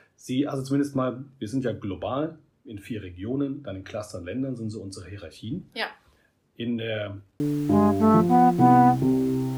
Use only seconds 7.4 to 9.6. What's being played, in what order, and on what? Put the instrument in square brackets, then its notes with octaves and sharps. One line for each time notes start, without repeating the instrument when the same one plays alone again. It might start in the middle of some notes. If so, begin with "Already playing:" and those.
Already playing: [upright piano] D3
[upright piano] G2 [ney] G#3
[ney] A3
[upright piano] F3
[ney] B3
[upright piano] C2 [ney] B3
[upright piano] C3